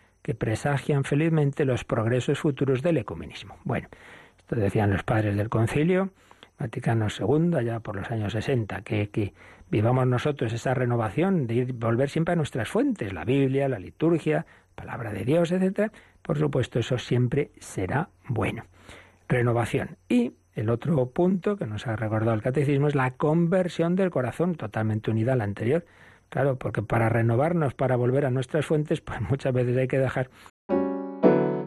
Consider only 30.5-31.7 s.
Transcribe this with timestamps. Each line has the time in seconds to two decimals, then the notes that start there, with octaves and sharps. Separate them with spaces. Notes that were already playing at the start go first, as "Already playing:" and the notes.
30.69 G3 C#4 F#4
31.23 D3 E3 F#3 B3 E4 B4